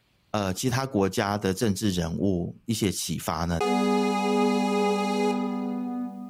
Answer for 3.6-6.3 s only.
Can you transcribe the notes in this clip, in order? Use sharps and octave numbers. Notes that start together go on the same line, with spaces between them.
G3 B3 G#4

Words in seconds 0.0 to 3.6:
呃其他国家的政治人物一些启发呢？